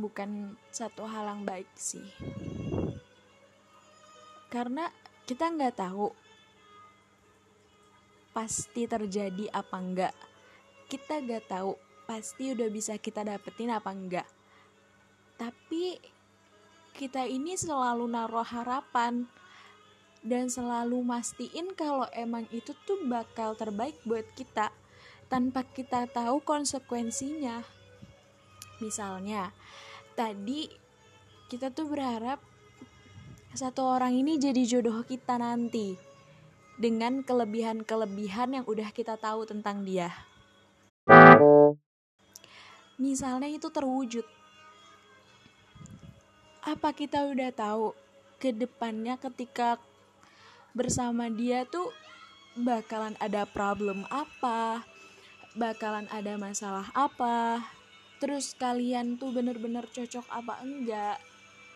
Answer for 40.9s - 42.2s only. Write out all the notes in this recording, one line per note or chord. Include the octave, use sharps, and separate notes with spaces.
A2 E3 B3 G4
D3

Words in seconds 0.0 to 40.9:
bukan satu hal yang baik sih. Karena kita nggak tahu pasti terjadi apa enggak kita nggak tahu pasti udah bisa kita dapetin apa enggak tapi kita ini selalu naruh harapan dan selalu mastiin kalau emang itu tuh bakal terbaik buat kita tanpa kita tahu konsekuensinya. Misalnya, tadi kita tuh berharap satu orang ini jadi jodoh kita nanti dengan kelebihan-kelebihan yang udah kita tahu tentang dia.